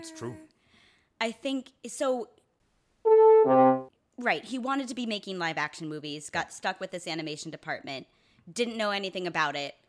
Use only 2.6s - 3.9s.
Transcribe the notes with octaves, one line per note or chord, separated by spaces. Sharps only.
A4
C3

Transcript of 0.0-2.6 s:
It's true. I think so.